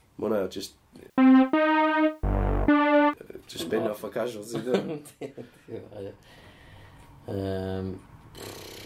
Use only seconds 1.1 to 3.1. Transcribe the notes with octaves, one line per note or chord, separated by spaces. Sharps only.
C4
D#4
G1
D4